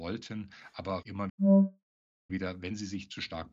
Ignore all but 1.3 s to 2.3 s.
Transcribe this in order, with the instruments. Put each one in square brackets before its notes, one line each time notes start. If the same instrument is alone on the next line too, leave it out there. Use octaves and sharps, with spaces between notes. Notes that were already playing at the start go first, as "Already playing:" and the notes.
[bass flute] G3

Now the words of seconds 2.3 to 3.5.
wieder, wenn sie sich zu stark